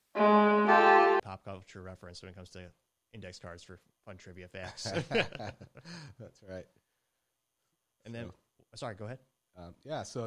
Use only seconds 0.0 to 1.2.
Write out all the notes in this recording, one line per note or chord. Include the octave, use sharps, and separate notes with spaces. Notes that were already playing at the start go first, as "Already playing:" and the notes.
G#3
F4 G4 A4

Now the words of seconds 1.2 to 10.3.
pop culture reference when it comes to index cards for fun trivia facts. That's right. and then, sorry, go ahead. Um, yeah, so